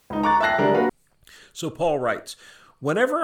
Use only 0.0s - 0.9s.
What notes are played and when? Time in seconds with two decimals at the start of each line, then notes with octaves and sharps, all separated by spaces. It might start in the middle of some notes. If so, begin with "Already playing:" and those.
0.10 C#2 D#4
0.23 A#5 C#6 D6 F#6 A6
0.40 E5 G5 A5 F#6 A#6 C7
0.58 C#3 G3 G#3 D4 A#4 A#5
0.74 A#3 F#4 B4 F5